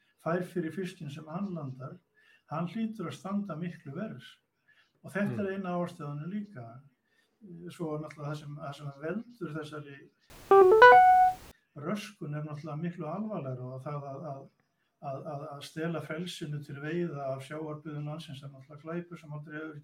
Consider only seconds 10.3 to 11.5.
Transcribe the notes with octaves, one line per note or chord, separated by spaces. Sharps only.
G4
F#4
A4
B4
F#5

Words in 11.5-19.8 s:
röskun er náttúrulega miklu alvarlega og það að, að, að, að stela frelsinu til veiða af sjáarbyðun landsins er náttúrulega glæpur sem aldrei hefur